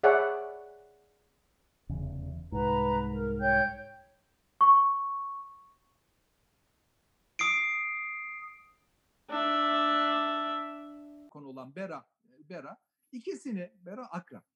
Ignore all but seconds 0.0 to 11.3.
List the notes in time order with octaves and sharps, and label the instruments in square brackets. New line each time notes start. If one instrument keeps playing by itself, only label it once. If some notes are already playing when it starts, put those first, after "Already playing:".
[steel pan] G#4 C#5 D5 E5 F#5
[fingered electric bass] F1 E2 C#3
[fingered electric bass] C2 G#2 [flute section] B4 A#5
[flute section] A#4
C#5 G5 G6
[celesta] C#6
[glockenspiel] D#6 C7 D7
[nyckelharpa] D4 E5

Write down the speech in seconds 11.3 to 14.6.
konu olan Bera, Bera. İkisini, Bera Akra.